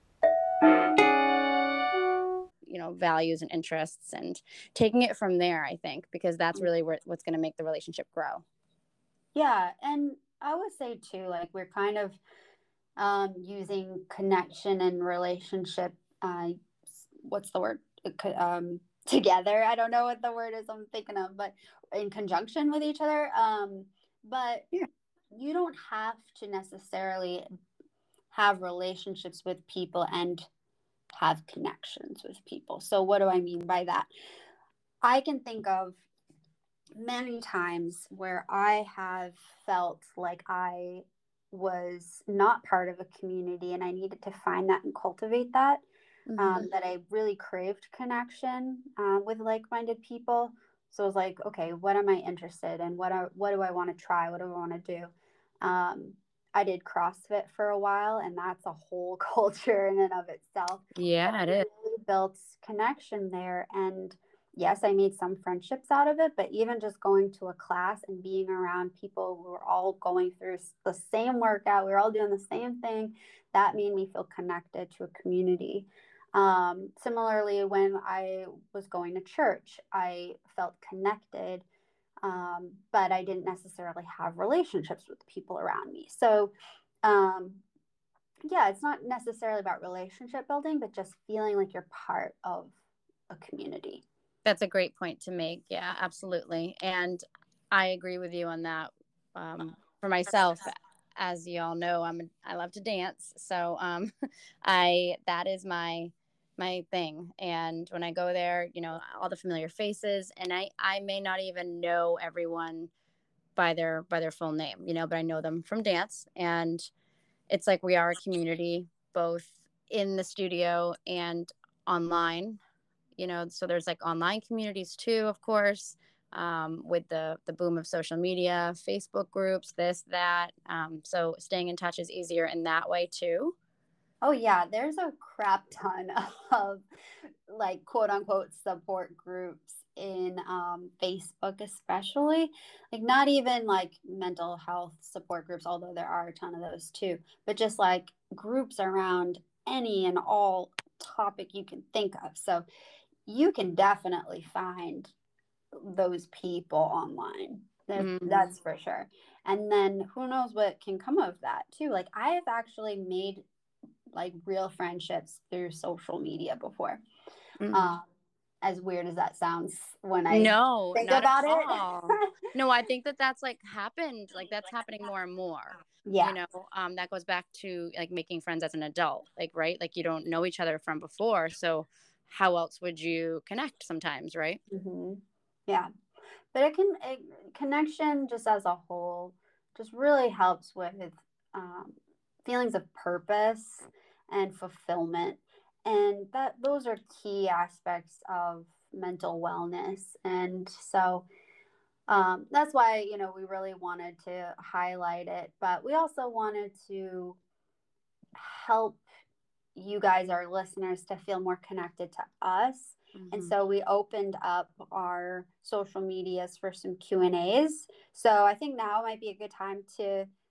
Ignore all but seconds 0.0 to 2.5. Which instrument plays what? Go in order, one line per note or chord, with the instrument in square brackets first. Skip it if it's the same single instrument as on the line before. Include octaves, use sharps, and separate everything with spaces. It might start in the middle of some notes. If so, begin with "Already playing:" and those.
[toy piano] E5 [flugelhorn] F#5
[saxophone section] F#2 A#2 F3 [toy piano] D#4 E5
[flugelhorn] C#4 [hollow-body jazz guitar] G#4 [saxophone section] D5 F#5
[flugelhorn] F#4